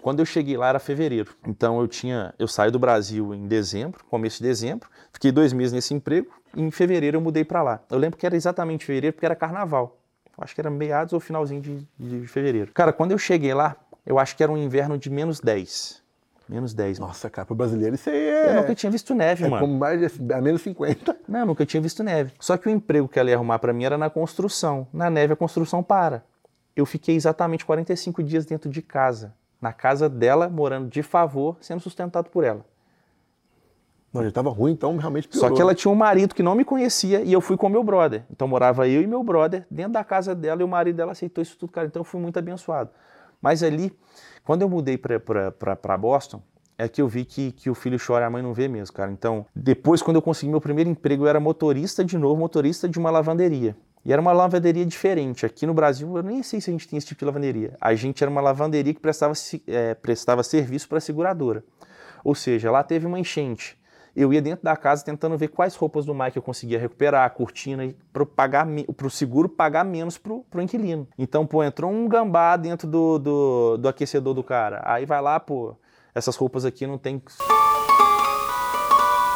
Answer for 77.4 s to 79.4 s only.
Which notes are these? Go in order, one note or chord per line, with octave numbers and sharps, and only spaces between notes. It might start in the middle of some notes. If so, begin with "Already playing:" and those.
Already playing: C#5
A4 D6
D5
C#6
G#4 D6
D6
C#5 D#6
B4
D5
C#6
B4 D6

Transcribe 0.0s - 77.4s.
Quando eu cheguei lá era fevereiro. Então eu tinha, eu saí do Brasil em dezembro, começo de dezembro, fiquei dois meses nesse emprego. E em fevereiro eu mudei pra lá. Eu lembro que era exatamente fevereiro porque era carnaval. Eu acho que era meados ou finalzinho de, de fevereiro. Cara, quando eu cheguei lá, eu acho que era um inverno de menos 10. Menos 10, mano. Nossa, cara, pro brasileiro isso aí Eu é. nunca tinha visto neve, É mano. como mais de, a menos 50. Não, nunca tinha visto neve. Só que o emprego que ela ia arrumar pra mim era na construção. Na neve a construção para. Eu fiquei exatamente 45 dias dentro de casa. Na casa dela, morando de favor, sendo sustentado por ela. Não, já tava ruim, então realmente piorou. Só que ela tinha um marido que não me conhecia e eu fui com meu brother. Então morava eu e meu brother dentro da casa dela e o marido dela aceitou isso tudo, cara. Então eu fui muito abençoado. Mas ali, quando eu mudei pra Boston, é que eu vi que, que o filho chora e a mãe não vê mesmo, cara. Então, depois, quando eu consegui meu primeiro emprego, eu era motorista de novo, motorista de uma lavanderia. E era uma lavanderia diferente. Aqui no Brasil, eu nem sei se a gente tem esse tipo de lavanderia. A gente era uma lavanderia que prestava, é, prestava serviço para a seguradora. Ou seja, lá teve uma enchente. Eu ia dentro da casa tentando ver quais roupas do Mike eu conseguia recuperar, a cortina, para o seguro pagar menos para o inquilino. Então, pô, entrou um gambá dentro do, do, do aquecedor do cara. Aí vai lá, pô, essas roupas aqui não tem,